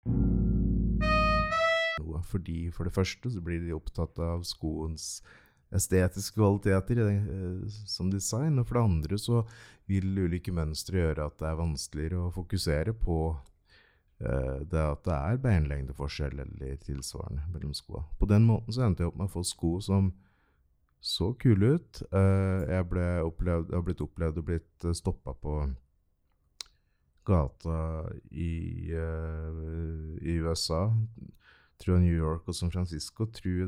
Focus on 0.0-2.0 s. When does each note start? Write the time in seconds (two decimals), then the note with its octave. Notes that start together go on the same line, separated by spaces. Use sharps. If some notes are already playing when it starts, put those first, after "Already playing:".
0.06 A1 F#2 B2
1.02 D#5
1.51 E5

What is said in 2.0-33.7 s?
noe. Fordi For det første så blir de opptatt av skoens estetiske kvaliteter eh, som design, og for det andre så vil ulike mønstre gjøre at det er vanskeligere å fokusere på eh, det at det er beinlengdeforskjell eller tilsvarende mellom skoa. På den måten så endte jeg opp med å få sko som så kule ut. Eh, jeg, ble opplevd, jeg har blitt opplevd og blitt stoppa på gata i, i USA. Tror New York og San Francisco tror